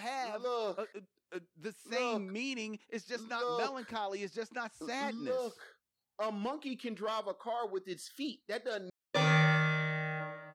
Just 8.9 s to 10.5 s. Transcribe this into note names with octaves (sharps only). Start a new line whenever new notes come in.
D#3 D5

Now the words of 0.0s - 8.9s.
have look, uh, uh, uh, the same Look. meaning. It's just not Look. melancholy. It's just not sadness. A monkey can drive a car with its feet. That doesn't